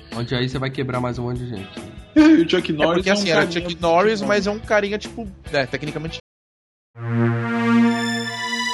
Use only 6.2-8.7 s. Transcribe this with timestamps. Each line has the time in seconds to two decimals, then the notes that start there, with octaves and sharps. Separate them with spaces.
6.95 A#2
7.32 A#3
7.80 A6
8.24 B5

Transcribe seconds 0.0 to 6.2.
Onde aí você vai quebrar mais um monte de gente. e o Chuck Norris. É porque assim, é um era Chuck Norris, mas é um carinha, tipo, é, tecnicamente